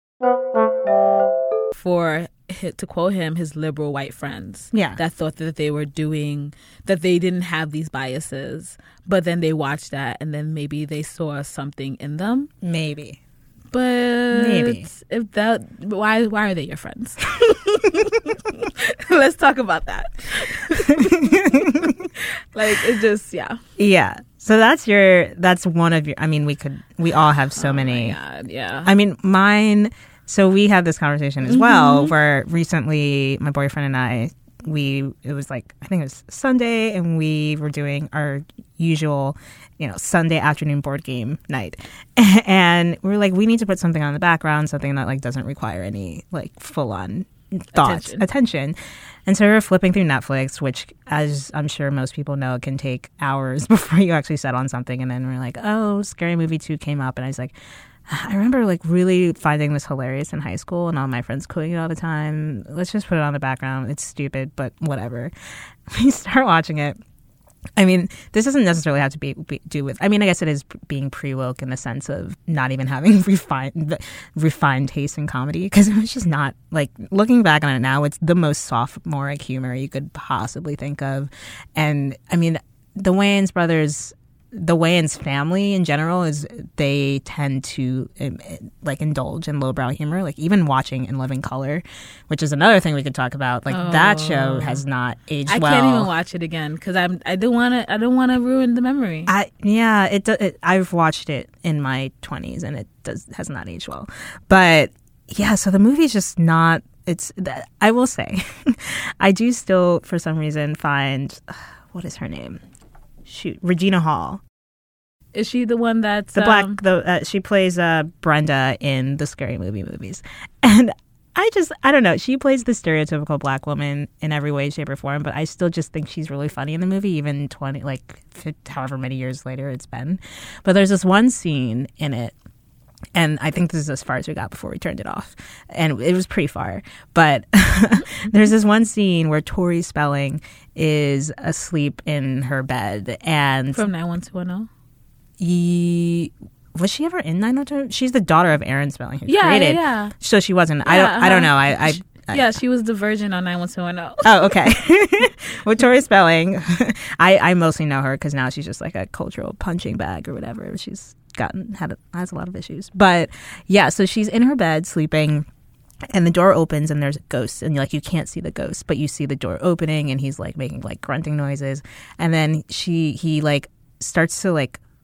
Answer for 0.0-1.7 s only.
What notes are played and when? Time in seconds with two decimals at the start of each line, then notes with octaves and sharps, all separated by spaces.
0.23 B3 C5
0.55 A3 C5
0.87 G3 E5
1.20 C5
1.52 A4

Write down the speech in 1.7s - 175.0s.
for to quote him his liberal white friends Yeah. that thought that they were doing that they didn't have these biases but then they watched that and then maybe they saw something in them Maybe. but Maybe. if that why why are they your friends let's talk about that like it just yeah Yeah. So that's your that's one of your I mean we could we all have so oh many God, yeah I mean, mine. So we had this conversation as well, mm-hmm. where recently my boyfriend and I, we it was like I think it was Sunday, and we were doing our usual, you know, Sunday afternoon board game night, and we are like, we need to put something on the background, something that like doesn't require any like full on thoughts, Attention. attention. And so we were flipping through Netflix, which, as I'm sure most people know, can take hours before you actually set on something. And then we're like, oh, Scary Movie 2 came up. And I was like, I remember like really finding this hilarious in high school and all my friends quoting it all the time. Let's just put it on the background. It's stupid, but whatever. We start watching it. I mean, this doesn't necessarily have to be, be do with. I mean, I guess it is being pre woke in the sense of not even having refined refined taste in comedy because it was just not like looking back on it now. It's the most sophomoric humor you could possibly think of, and I mean, the Wayans brothers the Wayans family in general is they tend to um, like indulge in lowbrow humor. Like even watching In Living Color, which is another thing we could talk about. Like that show has not aged I well. I can't even watch it again because I'm I don't want to I don't want to ruin the memory. I yeah, it, it. I've watched it in my twenties, and it does has not aged well. But yeah, so the movie's just not. It's. I will say, I do still, for some reason, find what is her name? Shoot, Regina Hall, Is she the one that's the black. um, The uh, she plays uh, Brenda in the Scary Movie movies, and. I just, I don't know. She plays the stereotypical black woman in every way, shape, or form, but I still just think she's really funny in the movie, even 20, like, however many years later it's been. But there's this one scene in it and I think this is as far as we got before we turned it off, and it was pretty far. But there's this one scene where Tori Spelling is asleep in her bed, and from 91210? he, was she ever in 902? She's the daughter of Aaron Spelling, who Yeah, created. yeah. So she wasn't. I don't. I don't uh-huh. know. I. I I- Yeah, she was the virgin on 91210. Oh, okay. With Tori Spelling, I, I mostly know her because now she's just like a cultural punching bag or whatever. She's gotten had a, has a lot of issues, but yeah. So she's in her bed sleeping, and the door opens and there's a ghost, and like you can't see the ghost, but you see the door opening, and he's like making like grunting noises, and then she he like starts to like